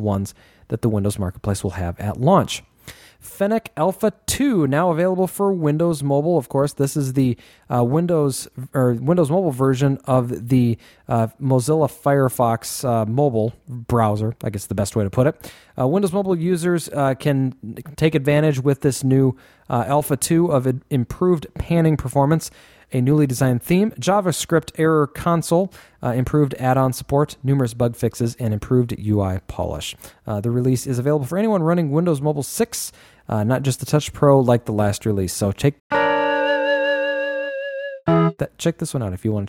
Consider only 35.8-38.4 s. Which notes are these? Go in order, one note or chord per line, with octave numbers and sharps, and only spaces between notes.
D4 A#4 C#5
E3 E4 G#4